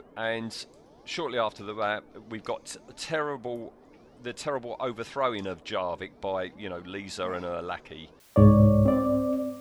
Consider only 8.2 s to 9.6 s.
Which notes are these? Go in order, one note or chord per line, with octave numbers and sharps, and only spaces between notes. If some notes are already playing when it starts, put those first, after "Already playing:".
C2 G#2 C#5 D5
C4 D5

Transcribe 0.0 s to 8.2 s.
And shortly after that, we've got terrible, the terrible overthrowing of Jarvik by you know Lisa and her lackey.